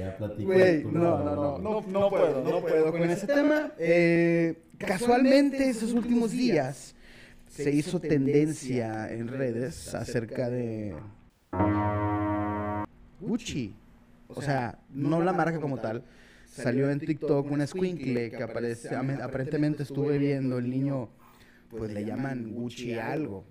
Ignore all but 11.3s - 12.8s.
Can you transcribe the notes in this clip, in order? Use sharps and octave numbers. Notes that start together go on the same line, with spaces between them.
F#2
G#2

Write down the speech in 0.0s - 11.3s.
Ya platico. Güey, no, no, no, no, no puedo, no puedo con ese tema. Eh, casualmente, esos últimos días se hizo tendencia en redes acerca de